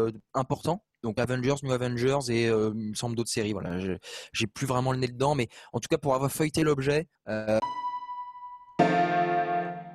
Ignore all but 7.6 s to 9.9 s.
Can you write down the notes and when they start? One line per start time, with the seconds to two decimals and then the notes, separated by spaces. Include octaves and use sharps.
7.62 B5
8.79 D#3 F3 A3 C4 F4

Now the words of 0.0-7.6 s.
importants. Donc Avengers, New Avengers et il me semble d'autres séries. Voilà, j'ai plus vraiment le nez dedans, mais en tout cas pour avoir feuilleté l'objet,